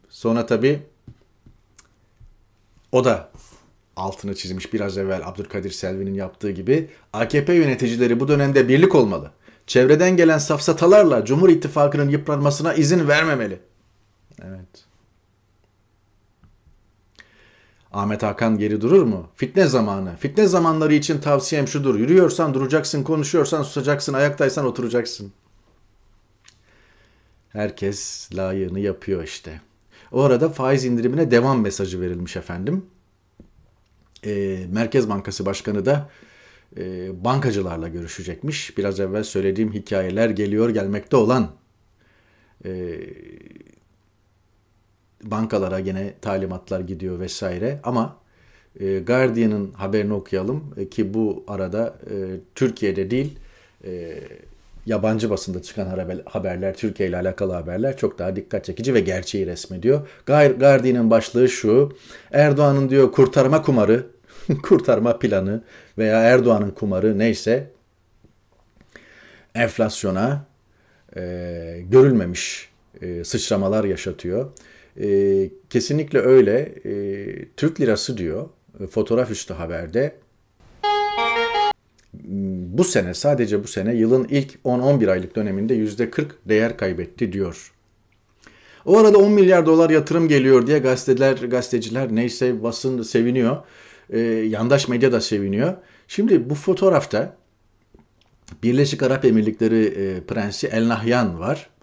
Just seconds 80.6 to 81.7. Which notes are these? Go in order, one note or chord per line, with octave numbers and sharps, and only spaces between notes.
G#4
A#3
A#4
G#4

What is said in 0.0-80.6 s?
Sonra tabii o da altını çizmiş biraz evvel Abdülkadir Selvi'nin yaptığı gibi AKP yöneticileri bu dönemde birlik olmalı. Çevreden gelen safsatalarla Cumhur İttifakı'nın yıpranmasına izin vermemeli. Evet. Ahmet Hakan geri durur mu? Fitne zamanı. Fitne zamanları için tavsiyem şudur. Yürüyorsan duracaksın, konuşuyorsan susacaksın, ayaktaysan oturacaksın. Herkes layığını yapıyor işte. O arada faiz indirimine devam mesajı verilmiş efendim. E, Merkez Bankası Başkanı da e, bankacılarla görüşecekmiş. Biraz evvel söylediğim hikayeler geliyor gelmekte olan e, bankalara gene talimatlar gidiyor vesaire ama e, Guardian'ın haberini okuyalım e, ki bu arada e, Türkiye'de değil e, yabancı basında çıkan haberler, Türkiye ile alakalı haberler çok daha dikkat çekici ve gerçeği resmediyor. Guardian'ın başlığı şu, Erdoğan'ın diyor kurtarma kumarı, kurtarma planı veya Erdoğan'ın kumarı neyse enflasyona e, görülmemiş e, sıçramalar yaşatıyor. E, kesinlikle öyle. E, Türk lirası diyor e, fotoğraf üstü haberde